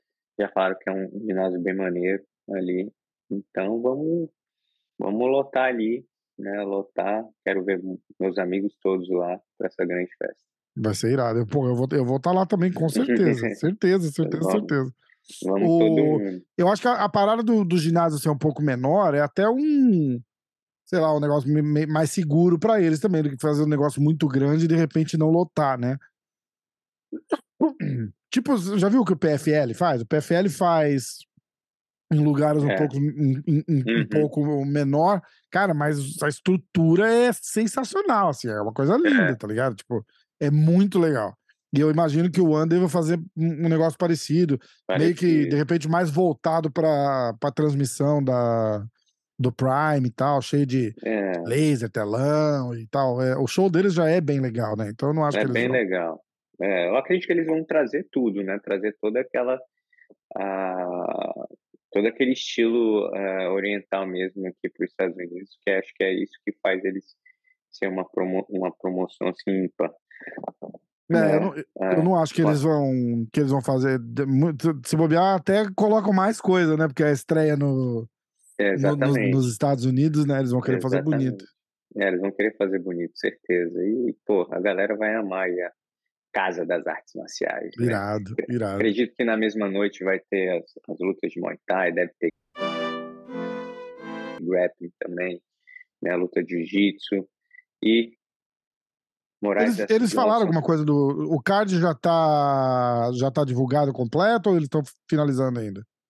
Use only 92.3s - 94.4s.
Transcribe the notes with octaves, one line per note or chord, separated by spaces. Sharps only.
E3 G3 B3 D5
F3 A3 C4 B4
E3 A3 C4 C5